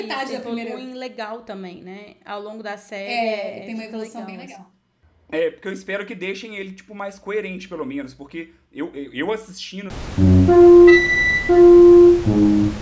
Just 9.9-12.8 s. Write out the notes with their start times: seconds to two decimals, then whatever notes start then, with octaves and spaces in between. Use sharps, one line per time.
10.17 F#2
10.48 F4
10.87 B6
11.49 F4
12.26 G#2